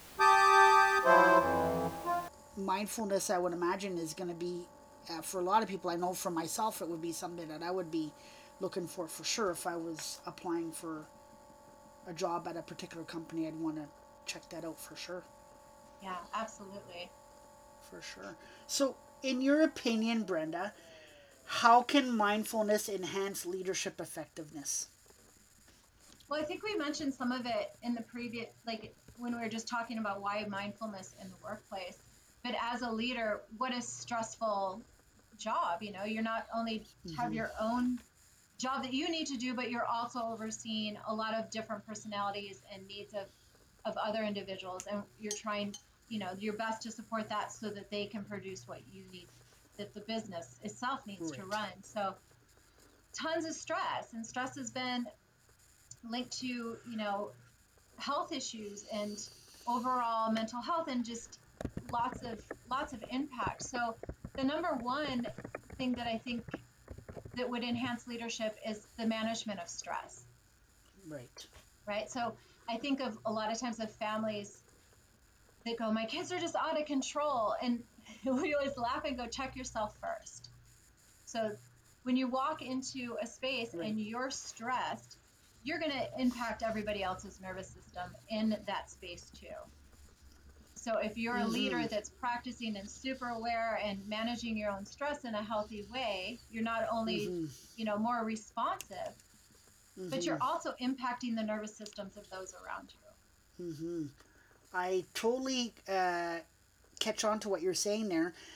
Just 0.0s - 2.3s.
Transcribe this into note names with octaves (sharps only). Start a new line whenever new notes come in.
G4 A5 D6 D#6 G6
F3 F#3 E4 C5
F2 E3
F4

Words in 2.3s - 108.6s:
mindfulness, I would imagine, is going to be uh, for a lot of people. I know for myself, it would be something that I would be looking for for sure if I was applying for a job at a particular company, I'd want to check that out for sure. Yeah, absolutely. For sure. So, in your opinion, Brenda, how can mindfulness enhance leadership effectiveness? Well, I think we mentioned some of it in the previous, like when we were just talking about why mindfulness in the workplace. But as a leader, what a stressful job. You know, you're not only have Mhm. your own job that you need to do, but you're also overseeing a lot of different personalities and needs of, of other individuals. And you're trying, you know, your best to support that so that they can produce what you need, that the business itself needs to run. So, tons of stress. And stress has been linked to you know health issues and overall mental health and just lots of lots of impact so the number one thing that i think that would enhance leadership is the management of stress Right. right so i think of a lot of times of families that go, my kids are just out of control. And we always laugh and go, check yourself first. So when you walk into a space Right. and you're stressed, you're going to impact everybody else's nervous system in that space too. So if you're a leader Mhm. that's practicing and super aware and managing your own stress in a healthy way, you're not only, Mhm. you know, more responsive, but Mhm. you're also impacting the nervous systems of those around you. Mm-hmm. I totally uh, catch on to what you're saying there.